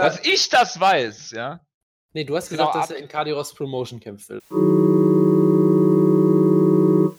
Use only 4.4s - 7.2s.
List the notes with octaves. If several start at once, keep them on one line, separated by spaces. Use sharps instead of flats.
D#3 F#3 D#4 E4 F#4 G#4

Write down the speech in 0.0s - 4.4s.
Dass ich das weiß, ja. Nee, du hast genau, gesagt, dass er in Kadiros Promotion kämpfen will.